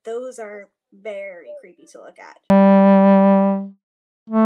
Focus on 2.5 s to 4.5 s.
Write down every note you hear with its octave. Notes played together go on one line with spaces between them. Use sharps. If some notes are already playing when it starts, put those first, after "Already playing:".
Already playing: G3
A3